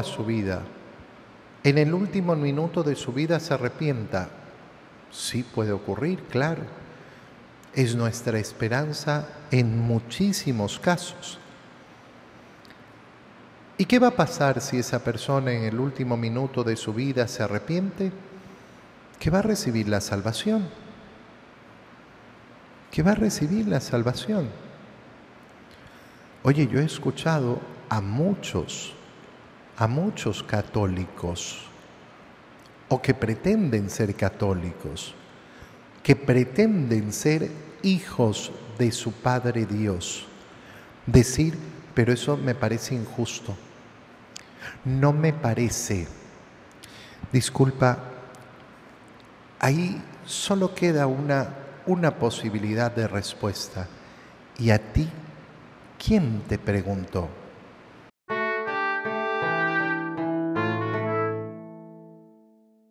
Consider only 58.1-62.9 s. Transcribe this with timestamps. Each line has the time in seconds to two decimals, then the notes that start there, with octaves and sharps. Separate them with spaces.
58.30 A3 F#4
58.67 D4 G4
59.05 A3 G4
59.42 E3
59.80 D4
60.17 E3
60.56 A2 F4
60.81 F#4
60.93 A3
61.06 E4